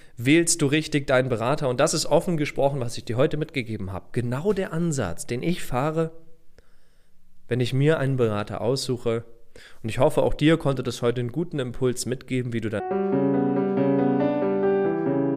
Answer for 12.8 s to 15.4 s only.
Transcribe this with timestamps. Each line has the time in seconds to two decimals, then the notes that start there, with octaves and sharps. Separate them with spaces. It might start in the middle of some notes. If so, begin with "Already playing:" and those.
Already playing: F#4
12.91 G3
13.12 C#3
13.34 B3
13.56 G3
13.77 C#3
13.98 B3
14.20 D4
14.42 G3
14.63 G4
14.85 E3
15.06 C#3